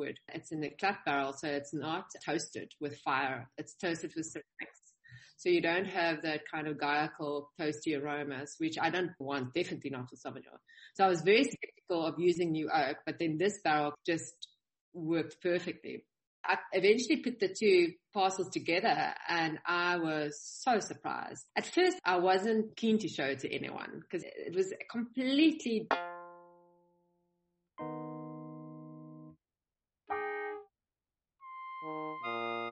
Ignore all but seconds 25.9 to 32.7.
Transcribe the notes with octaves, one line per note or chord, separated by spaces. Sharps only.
F3 F4
D#3 B3 D#4 C6
D#4 G#4 G5 D6
C6
D#3
A#2 F5 D#6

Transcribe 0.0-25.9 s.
wood. It's in the clat barrel, so it's not toasted with fire. It's toasted with ceramics. So you don't have that kind of guaiacol toasty aromas, which I don't want, definitely not for Sauvignon. So I was very skeptical of using new oak, but then this barrel just worked perfectly. I eventually put the two parcels together and I was so surprised. At first I wasn't keen to show it to anyone because it was a completely